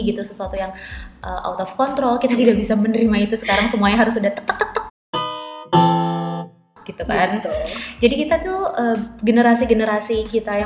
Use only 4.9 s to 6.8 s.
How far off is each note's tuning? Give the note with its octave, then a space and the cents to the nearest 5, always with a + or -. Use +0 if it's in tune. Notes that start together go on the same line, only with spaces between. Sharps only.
D#4 -20 B4 +15
E3 +40 C4 +0 A4 +0